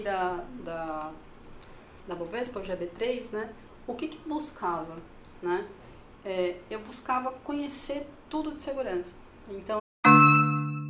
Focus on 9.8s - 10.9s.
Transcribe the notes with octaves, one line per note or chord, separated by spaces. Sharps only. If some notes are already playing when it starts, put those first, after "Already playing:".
D3 A3 D4 E6